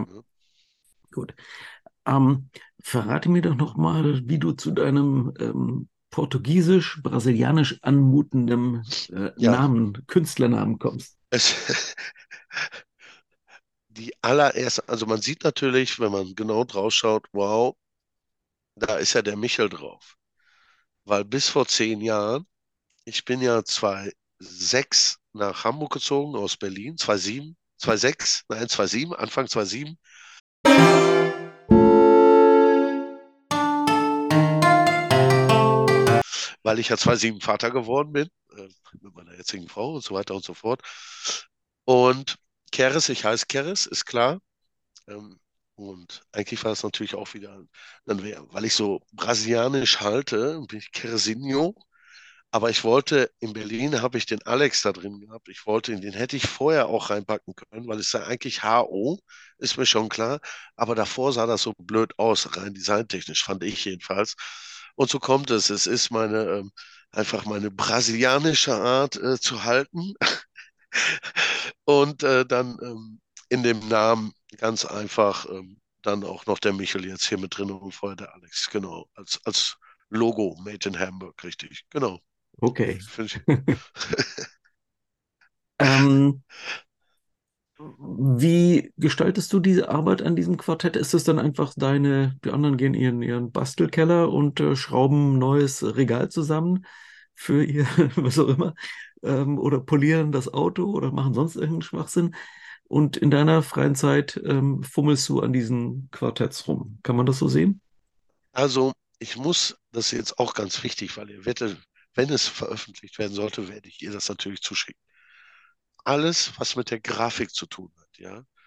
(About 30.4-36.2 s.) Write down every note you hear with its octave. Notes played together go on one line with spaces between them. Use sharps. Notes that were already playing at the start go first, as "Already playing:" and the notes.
C4 C#4 D#4
E3 F4 G4
A3 C#4 F4 A4
D4
A4
D#3
F4
F5
C3
G4
A3
G4
A#2